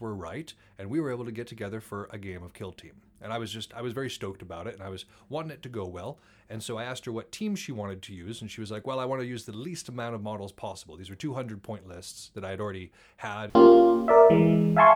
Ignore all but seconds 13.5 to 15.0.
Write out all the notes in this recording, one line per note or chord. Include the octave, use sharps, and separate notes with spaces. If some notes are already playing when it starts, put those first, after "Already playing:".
A#3 C#4 F4 G4
A#4 D5 E5
E3 G#3
E5 F5 G#5 A5 C6 C#6